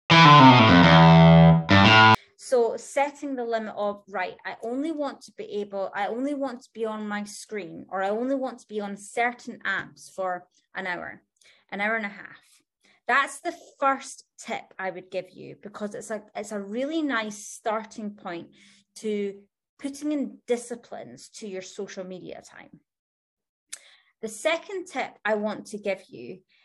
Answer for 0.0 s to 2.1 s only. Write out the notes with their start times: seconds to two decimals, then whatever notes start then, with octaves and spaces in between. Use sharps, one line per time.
0.11 E3
0.25 D3
0.40 C3
0.50 B2
0.59 A2
0.69 F2
0.83 E2
1.71 G2
1.85 A2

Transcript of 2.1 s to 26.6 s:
So setting the limit of right i only want to be able i only want to be on my screen or i only want to be on certain apps for an hour an hour and a half. That's the first tip i would give you because it's a it's a really nice starting point to putting in disciplines to your social media time. The second tip I want to give you